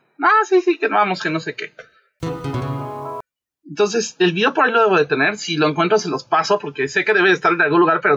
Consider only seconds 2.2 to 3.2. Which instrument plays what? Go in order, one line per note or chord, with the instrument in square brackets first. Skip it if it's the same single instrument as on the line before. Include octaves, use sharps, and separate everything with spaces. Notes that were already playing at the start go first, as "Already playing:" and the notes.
[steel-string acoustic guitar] E3
[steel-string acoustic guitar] C#3 [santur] B3
[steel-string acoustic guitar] C#3
[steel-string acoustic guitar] B2 [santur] E4 C#5
[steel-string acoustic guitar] C#3
[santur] G#3
E4